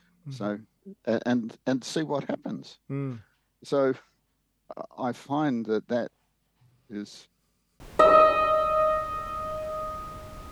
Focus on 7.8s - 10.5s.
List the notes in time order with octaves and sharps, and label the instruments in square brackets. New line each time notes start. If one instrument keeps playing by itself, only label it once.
[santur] D#5 E6